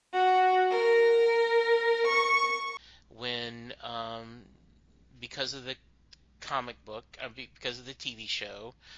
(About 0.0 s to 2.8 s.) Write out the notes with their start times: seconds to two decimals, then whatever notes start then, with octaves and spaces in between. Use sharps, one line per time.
0.14 F#4
0.71 A#4
2.07 C#6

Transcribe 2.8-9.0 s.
when um, because of the comic book uh, because of the TV show,